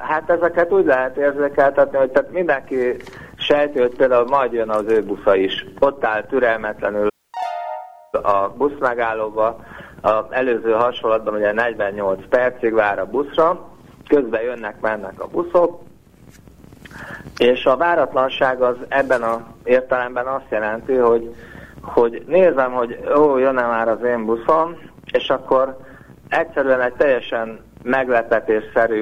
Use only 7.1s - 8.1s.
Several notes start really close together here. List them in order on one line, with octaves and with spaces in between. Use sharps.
A#5 F#5 A5 F5 D#5